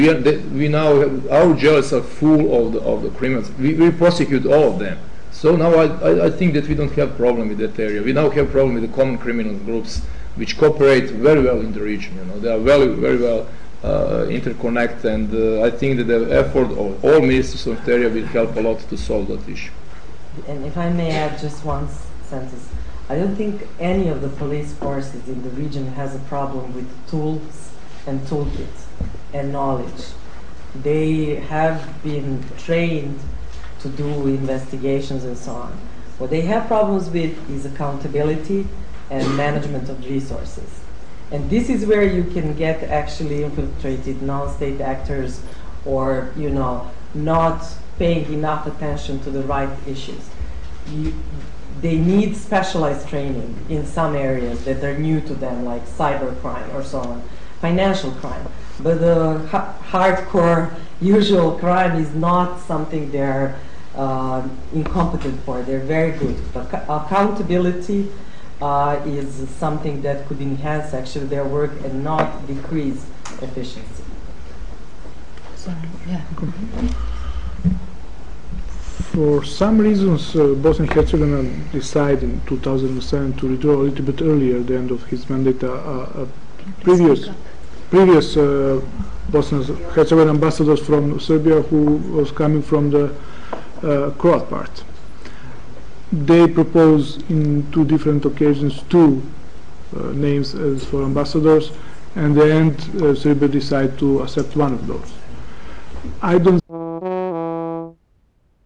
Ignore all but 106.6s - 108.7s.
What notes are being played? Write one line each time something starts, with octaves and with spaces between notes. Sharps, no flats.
E3
F#3
E3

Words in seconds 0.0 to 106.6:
we, are, we now, have, our jails are full of the, of the criminals. We, we prosecute all of them. So now I, I, I think that we don't have problem with that area. We now have problem with the common criminal groups, which cooperate very well in the region. You know, they are very, very well uh, interconnect, and uh, I think that the effort of all ministers of interior will help a lot to solve that issue. And if I may add just one sentence, I don't think any of the police forces in the region has a problem with tools and toolkits and knowledge. They have been trained to do investigations and so on. What they have problems with is accountability and management of resources. And this is where you can get actually infiltrated non-state actors or, you know, not paying enough attention to the right issues. You, they need specialized training in some areas that are new to them, like cybercrime or so on, financial crime. But the ha- hardcore usual crime is not something they're incompetent for. They're very good. But accountability uh, is something that could enhance actually their work and not decrease efficiency. So, yeah. For some reasons, uh, Bosnia and Herzegovina decided in 2007 to withdraw a little bit earlier the end of his mandate. Uh, uh previous previous uh, Bosnia and Herzegovina ambassadors from Serbia who was coming from the uh, Croat part they propose in two different occasions two uh, names as for ambassadors, and the end uh, Serbia decide to accept one of those. I don't